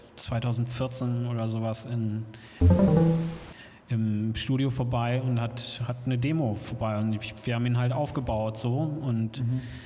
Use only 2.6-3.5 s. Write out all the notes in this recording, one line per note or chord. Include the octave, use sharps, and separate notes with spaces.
F2
F3
G3
D#3
E3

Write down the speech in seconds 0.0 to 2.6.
2014 oder sowas in,